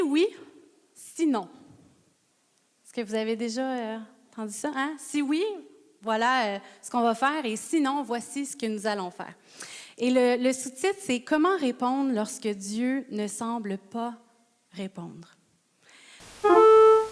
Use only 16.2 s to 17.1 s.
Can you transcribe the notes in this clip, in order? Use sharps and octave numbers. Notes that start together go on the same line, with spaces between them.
G#4
F4
A4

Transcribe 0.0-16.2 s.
oui, si non. Est-ce que vous avez déjà entendu ça? Hein? Si oui, voilà ce qu'on va faire et sinon, voici ce que nous allons faire. Et le, le sous-titre, c'est Comment répondre lorsque Dieu ne semble pas répondre.